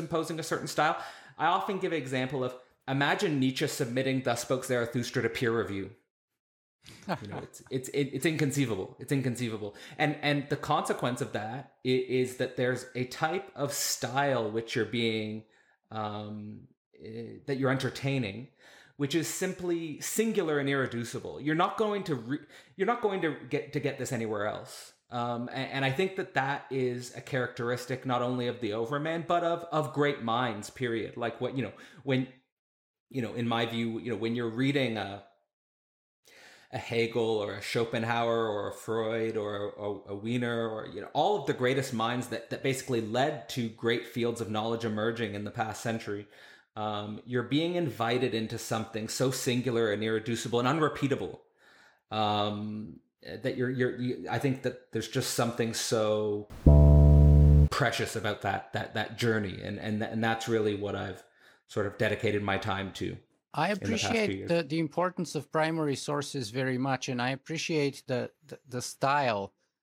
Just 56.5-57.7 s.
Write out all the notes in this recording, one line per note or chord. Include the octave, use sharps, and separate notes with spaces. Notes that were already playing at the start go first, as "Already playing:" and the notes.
D2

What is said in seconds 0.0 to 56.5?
imposing a certain style. I often give an example of imagine Nietzsche submitting Thus Spoke Zarathustra to peer review you know it's it's it's inconceivable it's inconceivable and and the consequence of that is that there's a type of style which you're being um eh, that you're entertaining which is simply singular and irreducible you're not going to re- you're not going to get to get this anywhere else um, and, and, I think that that is a characteristic not only of the Overman, but of of great minds. Period. Like what you know when you know, in my view, you know, when you're reading a a Hegel or a Schopenhauer or a Freud or a, a Wiener or you know all of the greatest minds that that basically led to great fields of knowledge emerging in the past century. Um, you're being invited into something so singular and irreducible and unrepeatable um, that you're you're you, I think that there's just something so